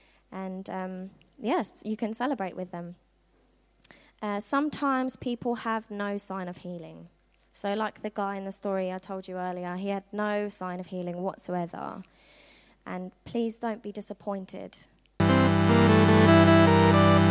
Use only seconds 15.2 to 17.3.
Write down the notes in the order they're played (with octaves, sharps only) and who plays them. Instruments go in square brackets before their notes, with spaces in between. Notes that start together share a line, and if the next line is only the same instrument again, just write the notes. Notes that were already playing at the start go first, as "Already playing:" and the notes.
Already playing: [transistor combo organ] G2 E3
C4
A#3
A3
A3
E4
E4
A#4
D5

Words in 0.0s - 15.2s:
And um, yes, you can celebrate with them. Uh, sometimes people have no sign of healing. So, like the guy in the story I told you earlier, he had no sign of healing whatsoever. And please don't be disappointed.